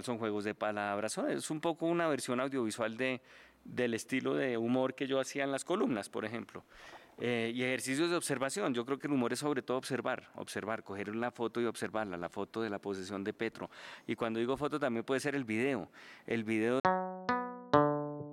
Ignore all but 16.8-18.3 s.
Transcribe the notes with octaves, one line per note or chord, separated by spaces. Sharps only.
F#3
B3
D3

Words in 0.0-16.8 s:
son juegos de palabras. Es un poco una versión audiovisual de, del estilo de humor que yo hacía en las columnas, por ejemplo. Eh, y ejercicios de observación. Yo creo que el humor es sobre todo observar, observar, coger una foto y observarla, la foto de la posesión de Petro. Y cuando digo foto también puede ser el video, el video